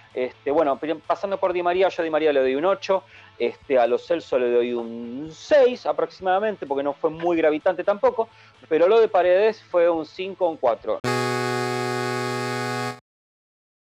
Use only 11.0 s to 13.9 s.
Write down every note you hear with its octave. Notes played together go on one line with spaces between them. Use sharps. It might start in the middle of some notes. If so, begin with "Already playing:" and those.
B2 F#4 G#4